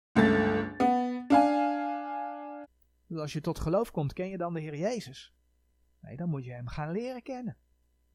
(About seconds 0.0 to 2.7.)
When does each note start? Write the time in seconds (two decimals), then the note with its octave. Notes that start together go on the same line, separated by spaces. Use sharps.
0.15 G1 C#2 A3 A6
0.80 B3
1.30 D4 F5 G#5